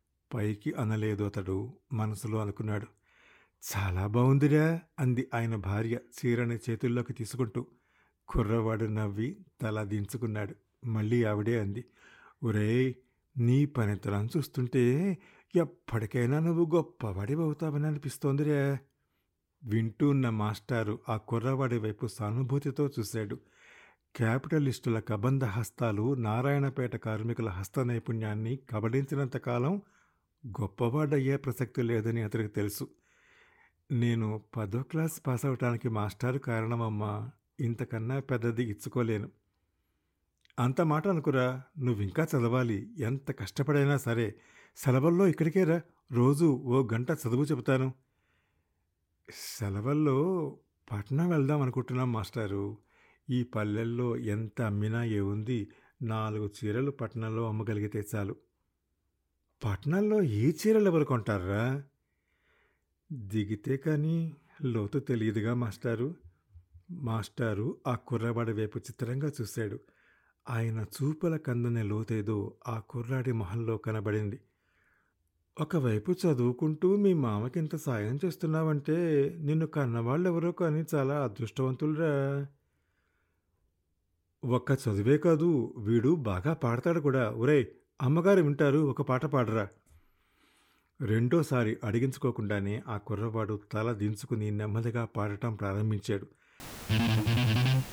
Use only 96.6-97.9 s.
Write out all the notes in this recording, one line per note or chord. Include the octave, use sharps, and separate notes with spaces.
A2
A#2
A2
A#2
B2
A2
B2
C3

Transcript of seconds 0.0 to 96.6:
పైకి అనలేదు అతడు మనసులో అనుకున్నాడు. చాలా బాగుందిరా అంది ఆయన భార్య చీరని చేతుల్లోకి తీసుకుంటూ. కుర్రవాడు నవ్వి తల దించుకున్నాడు. మళ్ళీ ఆవిడే అంది. ఒరేయ్ నీ పనితనం చూస్తుంటే ఎప్పటికైనా నువ్వు గొప్పవాడివవుతావని అనిపిస్తోందిరే. వింటూ ఉన్న మాస్టారు ఆ కుర్రవాడి వైపు సానుభూతితో చూశాడు. క్యాపిటలిస్టుల కబంధ హస్తాలు నారాయణపేట కార్మికుల హస్త నైపుణ్యాన్ని కబడించినంతకాలం గొప్పవాడయ్యే ప్రసక్తి లేదని అతనికి తెలుసు. నేను పదో క్లాస్ పాస్ అవటానికి మాస్టారు కారణమమ్మా. ఇంతకన్నా పెద్దది ఇచ్చుకోలేను. అంత మాట అనుకురా. నువ్వింకా చదవాలి. ఎంత కష్టపడైనా సరే సెలవుల్లో ఇక్కడికే రా రోజు ఓ గంట చదువు చెబుతాను. సెలవుల్లో పట్నం వెళ్దాం అనుకుంటున్నాం మాస్టారు. ఈ పల్లెల్లో ఎంత అమ్మినా ఏముంది? నాలుగు చీరలు పట్నంలో అమ్మగలిగితే చాలు. పట్నంలో ఏ చీరలు ఎవరు కొంటారా దిగితే కానీ లోతు తెలియదుగా మాస్టారు. మాస్టారు ఆ కుర్రవాడి వైపు చిత్రంగా చూశాడు. ఆయన చూపుల కందనే లోతేదో ఆ కుర్రాడి మొహంలో కనబడింది. ఒకవైపు చదువుకుంటూ మీ మామకింత సాయం చేస్తున్నావంటే నిన్ను కన్నవాళ్ళెవరో కానీ చాలా అదృష్టవంతులురా. ఒక్క చదువే కాదు వీడు బాగా పాడతాడు కూడా. ఒరేయ్ అమ్మగారు వింటారు ఒక పాట పాడరా. రెండోసారి అడిగించుకోకుండానే ఆ కుర్రవాడు తల దించుకుని నెమ్మదిగా పాడటం ప్రారంభించాడు.